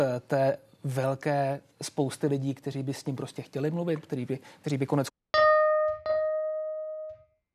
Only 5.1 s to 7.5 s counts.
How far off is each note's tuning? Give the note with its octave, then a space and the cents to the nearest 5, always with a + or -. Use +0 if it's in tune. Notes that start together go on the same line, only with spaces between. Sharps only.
D#5 -20
D#5 +0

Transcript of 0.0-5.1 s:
eh, té velké spousty lidí, kteří by s ním prostě chtěli mluvit, kteří by, kteří by konec